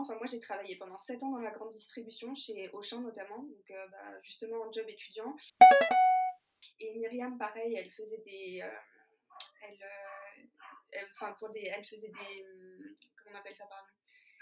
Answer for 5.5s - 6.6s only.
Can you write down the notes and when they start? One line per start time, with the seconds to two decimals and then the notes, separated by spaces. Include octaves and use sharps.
5.61 F#5
5.71 C#5
5.81 E5
5.91 F#5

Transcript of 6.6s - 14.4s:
Et Myriam, pareil, elle faisait des. Euh, elle, enfin, pour des. Elle faisait des. Hum, comment on appelle ça, pardon?